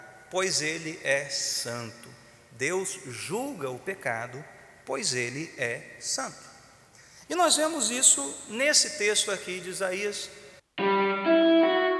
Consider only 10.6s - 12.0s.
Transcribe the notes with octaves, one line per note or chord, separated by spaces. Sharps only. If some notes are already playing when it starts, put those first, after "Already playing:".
G3
E4
F#4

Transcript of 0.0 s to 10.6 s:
pois ele é santo. Deus julga o pecado, pois ele é santo. E nós vemos isso nesse texto aqui de Isaías